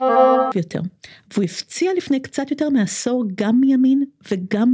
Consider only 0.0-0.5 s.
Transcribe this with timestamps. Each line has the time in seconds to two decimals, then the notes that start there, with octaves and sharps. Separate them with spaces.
0.01 C4
0.08 A#3
0.15 C4